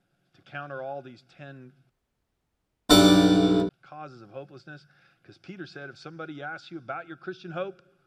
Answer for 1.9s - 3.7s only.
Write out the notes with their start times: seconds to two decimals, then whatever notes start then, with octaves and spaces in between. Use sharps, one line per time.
2.90 B1 G2 A4 F#5 D6